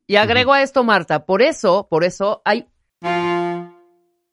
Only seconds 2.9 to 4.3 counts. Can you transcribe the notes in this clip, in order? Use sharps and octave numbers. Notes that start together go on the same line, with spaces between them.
F3 F4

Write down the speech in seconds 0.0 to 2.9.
y agrego a esto, Marta, por eso, por eso hay,